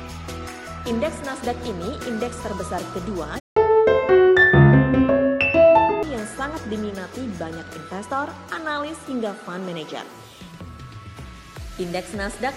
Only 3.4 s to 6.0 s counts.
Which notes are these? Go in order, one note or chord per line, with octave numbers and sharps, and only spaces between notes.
A4
C5
F#4
A6
C#2
C4
C4
C#5
E7
E4
A5
G#4